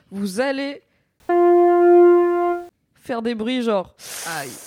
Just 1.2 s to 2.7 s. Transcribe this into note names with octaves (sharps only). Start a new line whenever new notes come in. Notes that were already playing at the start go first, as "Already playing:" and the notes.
F4